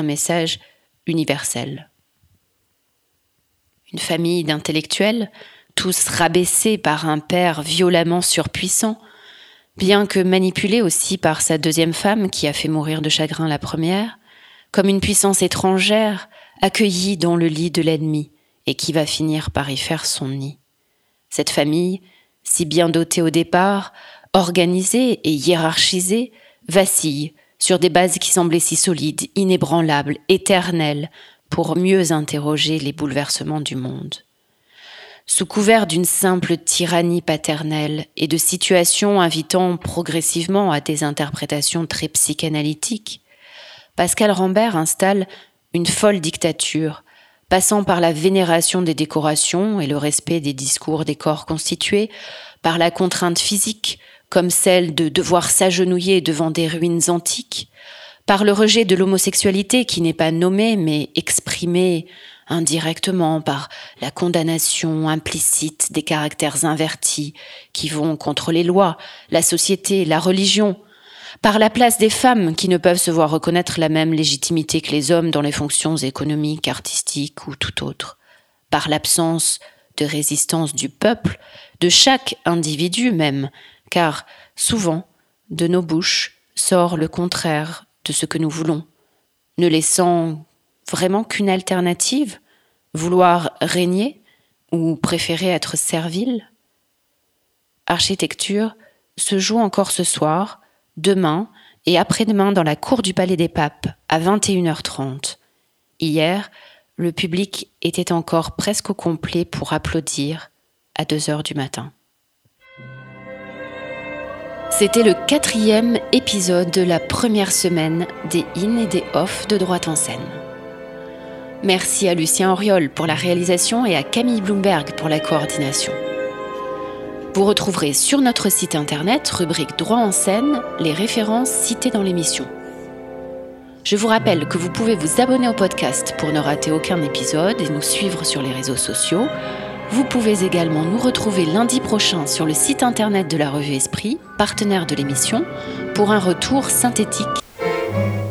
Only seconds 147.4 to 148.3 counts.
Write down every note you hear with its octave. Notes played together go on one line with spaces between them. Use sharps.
E3 F4 A4 A#4 C5
G#2 E3 G3 G#3 C#5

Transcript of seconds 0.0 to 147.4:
message universel. Une famille d'intellectuels, tous rabaissés par un père violemment surpuissant, bien que manipulé aussi par sa deuxième femme qui a fait mourir de chagrin la première, comme une puissance étrangère accueillie dans le lit de l'ennemi et qui va finir par y faire son nid. Cette famille, si bien dotée au départ, organisée et hiérarchisée, vacille sur des bases qui semblaient si solides, inébranlables, éternelles, pour mieux interroger les bouleversements du monde. Sous couvert d'une simple tyrannie paternelle et de situations invitant progressivement à des interprétations très psychanalytiques, Pascal Rambert installe une folle dictature, passant par la vénération des décorations et le respect des discours des corps constitués, par la contrainte physique, comme celle de devoir s'agenouiller devant des ruines antiques, par le rejet de l'homosexualité qui n'est pas nommée mais exprimée indirectement par la condamnation implicite des caractères invertis qui vont contre les lois, la société, la religion, par la place des femmes qui ne peuvent se voir reconnaître la même légitimité que les hommes dans les fonctions économiques, artistiques ou tout autre, par l'absence de résistance du peuple, de chaque individu même, car souvent, de nos bouches sort le contraire de ce que nous voulons, ne laissant vraiment qu'une alternative, vouloir régner ou préférer être servile. Architecture se joue encore ce soir demain et après-demain dans la cour du Palais des Papes à 21h30. Hier, le public était encore presque au complet pour applaudir à 2h du matin. C'était le quatrième épisode de la première semaine des in et des off de droite en scène. Merci à Lucien Auriol pour la réalisation et à Camille Bloomberg pour la coordination. Vous retrouverez sur notre site internet, rubrique Droit en scène, les références citées dans l'émission. Je vous rappelle que vous pouvez vous abonner au podcast pour ne rater aucun épisode et nous suivre sur les réseaux sociaux. Vous pouvez également nous retrouver lundi prochain sur le site internet de la revue Esprit, partenaire de l'émission, pour un retour synthétique